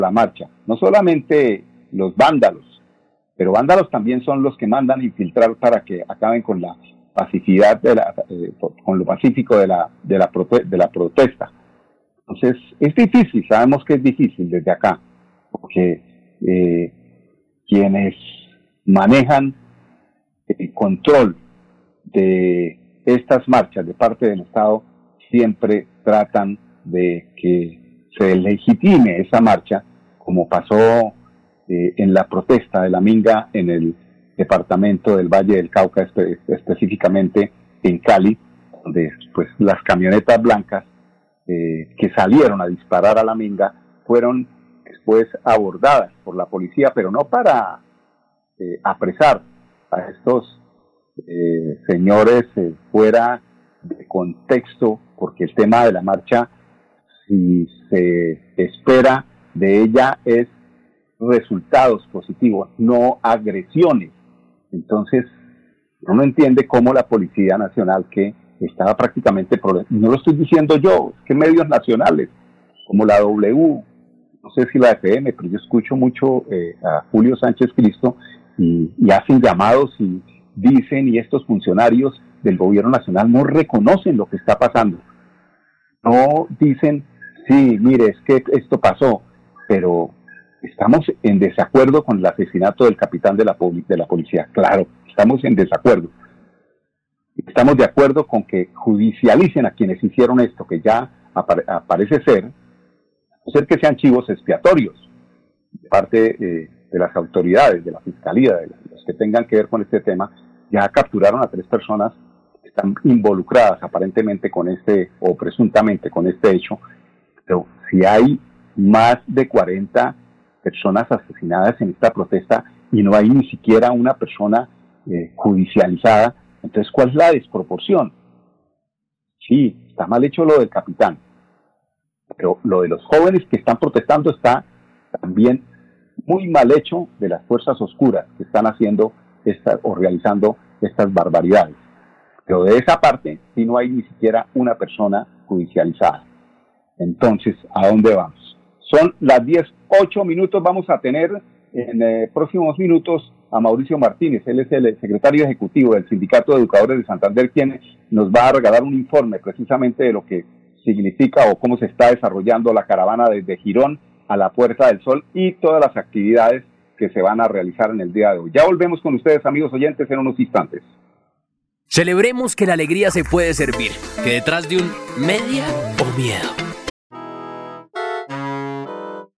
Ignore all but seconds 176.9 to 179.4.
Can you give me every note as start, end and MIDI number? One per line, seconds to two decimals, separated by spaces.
177.12 177.78 47
177.12 177.78 52
177.12 177.78 56
177.12 177.78 63
177.12 177.78 64
177.12 177.78 68
177.95 178.20 66
177.95 178.20 68
177.95 178.20 69
177.95 178.20 76
177.95 178.20 77
178.30 178.82 49
178.85 179.20 53
178.85 179.20 55
178.85 179.20 63
178.85 179.20 69
178.85 179.20 71